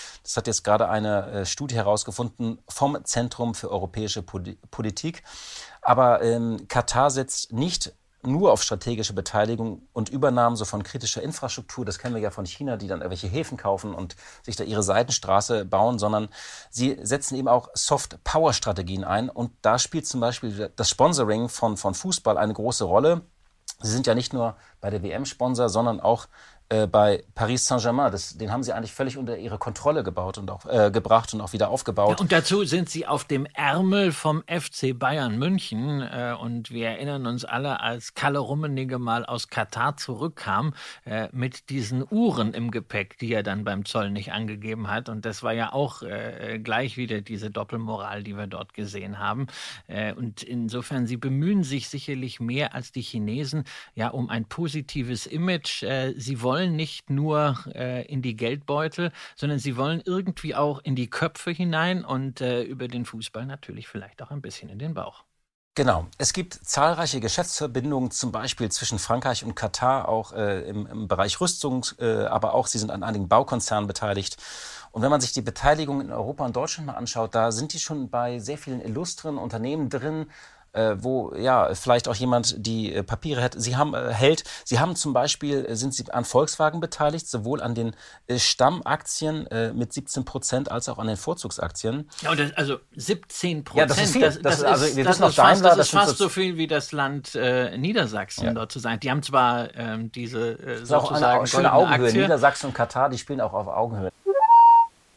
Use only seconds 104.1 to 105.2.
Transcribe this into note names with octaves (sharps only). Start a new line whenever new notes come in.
G4
C#5
A5
A#5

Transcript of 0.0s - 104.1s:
Das hat jetzt gerade eine äh, Studie herausgefunden vom Zentrum für europäische Politik. Aber ähm, Katar setzt nicht nur auf strategische Beteiligung und Übernahmen so von kritischer Infrastruktur, das kennen wir ja von China, die dann irgendwelche Häfen kaufen und sich da ihre Seitenstraße bauen, sondern sie setzen eben auch Soft-Power-Strategien ein. Und da spielt zum Beispiel das Sponsoring von, von Fußball eine große Rolle. Sie sind ja nicht nur bei der WM Sponsor, sondern auch äh, bei Paris Saint-Germain. Den haben sie eigentlich völlig unter ihre Kontrolle gebaut und auch äh, gebracht und auch wieder aufgebaut. Ja, und dazu sind sie auf dem Ärmel vom FC Bayern München. Äh, und wir erinnern uns alle, als Kalle Rummenigge mal aus Katar zurückkam äh, mit diesen Uhren im Gepäck, die er dann beim Zoll nicht angegeben hat. Und das war ja auch äh, gleich wieder diese Doppelmoral, die wir dort gesehen haben. Und insofern, sie bemühen sich sicherlich mehr als die Chinesen ja um ein positives Image. sie wollen wollen nicht nur äh, in die Geldbeutel, sondern sie wollen irgendwie auch in die Köpfe hinein und äh, über den Fußball natürlich vielleicht auch ein bisschen in den Bauch. Genau. Es gibt zahlreiche Geschäftsverbindungen, zum Beispiel zwischen Frankreich und Katar, auch äh, im, im, Bereich Rüstung, äh, aber auch sie sind an einigen Baukonzernen beteiligt. Und wenn man sich die Beteiligung in Europa und Deutschland mal anschaut, da sind die schon bei sehr vielen illustren Unternehmen drin, äh, wo ja vielleicht auch jemand die äh, Papiere hätte. Sie haben äh, hält. Sie haben zum Beispiel äh, sind Sie an Volkswagen beteiligt, sowohl an den äh, Stammaktien äh, mit 17 Prozent als auch an den Vorzugsaktien. Ja, das, also 17 Prozent. Ja, das ist viel. Das, das, das also, ist, wir das wissen ist fast, Daimler, das ist fast so viel wie das Land Niedersachsen ja. dort zu sein. Die haben zwar ähm, diese äh, sozusagen auch eine schöne Augenhöhe. Aktie. Niedersachsen und Katar, die spielen auch auf Augenhöhe.